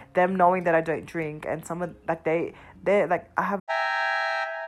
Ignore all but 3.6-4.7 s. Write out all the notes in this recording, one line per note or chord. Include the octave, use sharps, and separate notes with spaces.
E5 G5 G#5 A#5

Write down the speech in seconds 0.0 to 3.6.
Them knowing that I don't drink and some of like they they're like I have